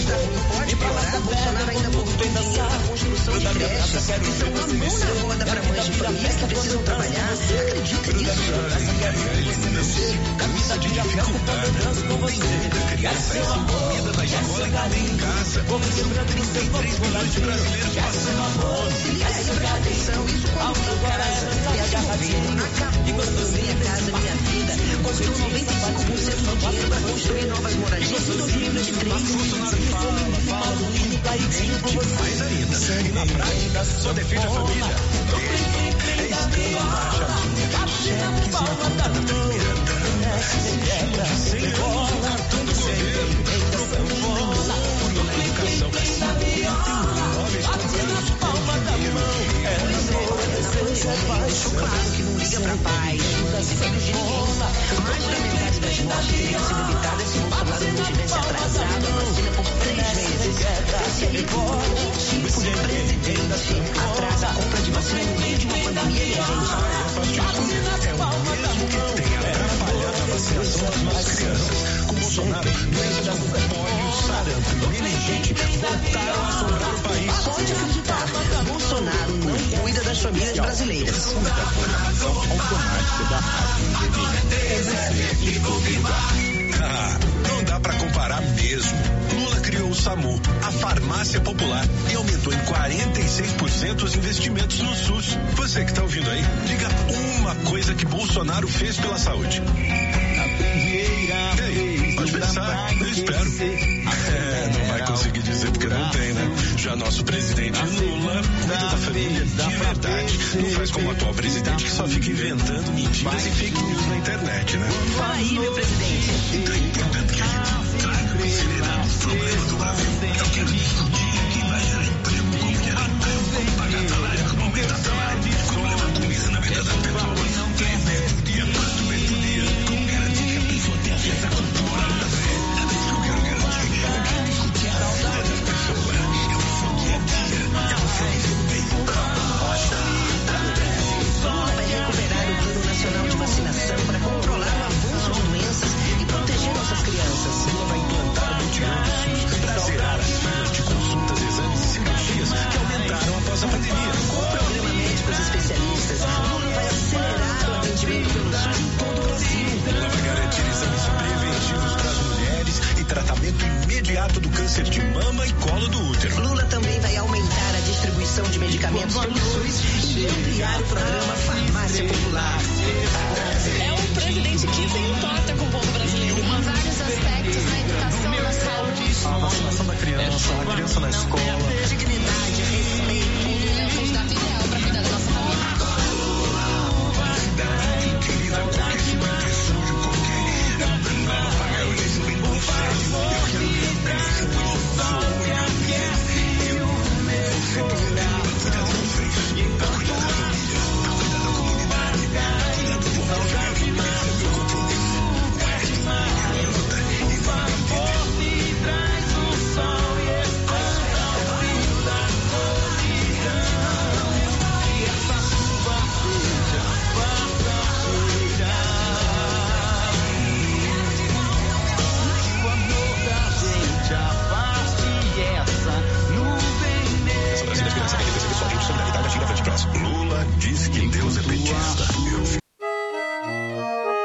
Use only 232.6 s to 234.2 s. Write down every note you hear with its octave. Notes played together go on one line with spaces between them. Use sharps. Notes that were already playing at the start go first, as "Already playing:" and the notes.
G#4 E5
D#4 E5
A#2 E5
A#3 D#5
G#4